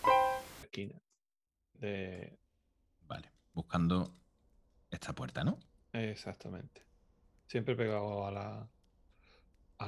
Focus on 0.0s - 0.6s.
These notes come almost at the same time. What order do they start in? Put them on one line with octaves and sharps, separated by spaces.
B5 C5 G5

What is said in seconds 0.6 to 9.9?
esquina de Vale. Buscando esta puerta, ¿no? exactamente. Siempre pegado a la a